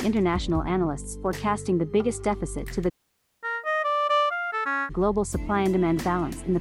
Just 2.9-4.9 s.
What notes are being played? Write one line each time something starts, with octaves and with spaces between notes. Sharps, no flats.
A#4
D#5
D5
D5
F5
A4
C#4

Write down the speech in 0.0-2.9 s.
international analysts forecasting the biggest deficit to the